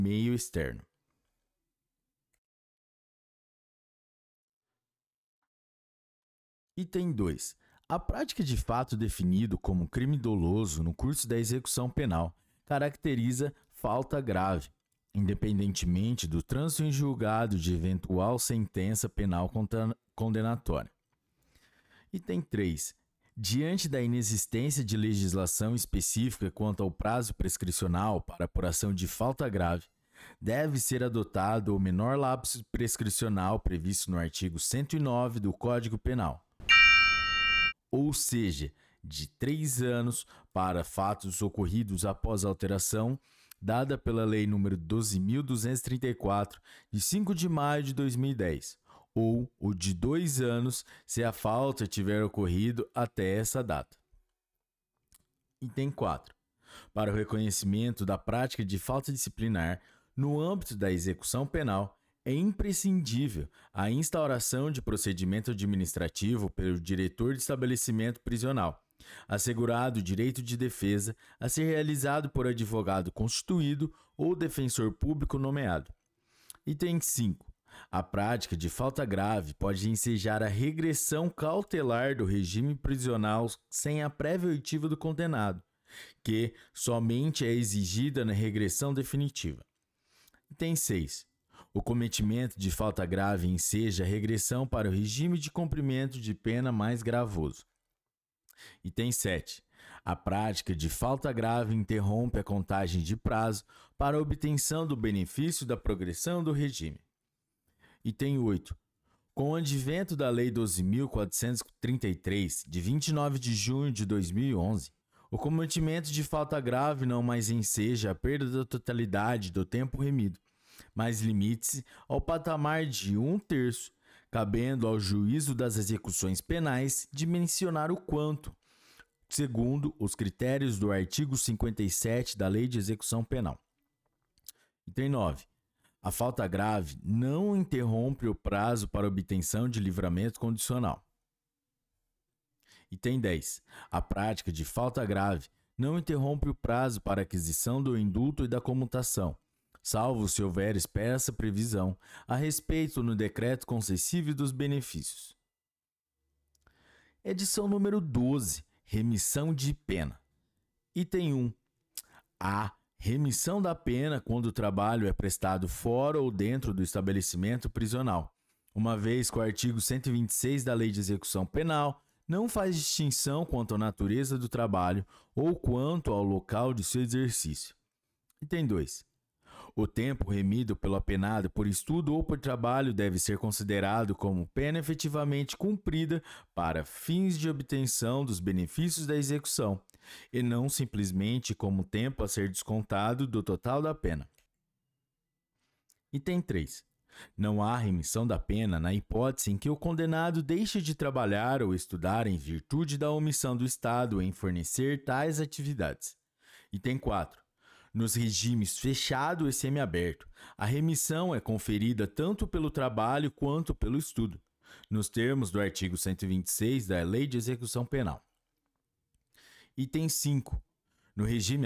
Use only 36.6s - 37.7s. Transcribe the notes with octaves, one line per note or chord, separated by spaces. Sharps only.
E6 G6 A#6 D7 F7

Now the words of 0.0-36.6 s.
meio externo. Item 2. A prática de fato definido como crime doloso no curso da execução penal caracteriza falta grave, independentemente do trânsito em julgado de eventual sentença penal condenatória. Item 3. Diante da inexistência de legislação específica quanto ao prazo prescricional para apuração de falta grave, deve ser adotado o menor lapso prescricional previsto no artigo 109 do Código Penal